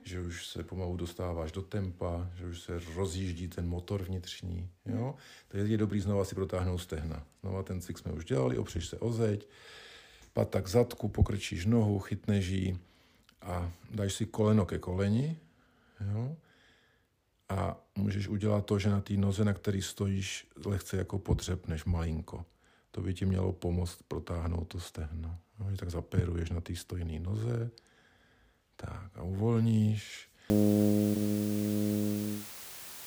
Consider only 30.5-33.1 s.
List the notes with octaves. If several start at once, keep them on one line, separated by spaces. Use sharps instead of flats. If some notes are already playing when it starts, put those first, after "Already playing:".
Already playing: G#2
G#2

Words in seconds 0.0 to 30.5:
že už se pomalu dostáváš do tempa, že už se rozjíždí ten motor vnitřní, jo. Mm-hmm. Tak je dobrý znova si protáhnout stehna. Znova ten cik jsme už dělali, opřeš se o zeď, pata k zadku, pokrčíš nohu, chytneš ji a dáš si koleno ke koleni, jo. A můžeš udělat to, že na té noze, na který stojíš, lehce jako potřebneš malinko. To by ti mělo pomoct protáhnout to stehno. No, tak zapéruješ na té stojné noze, tak a uvolníš,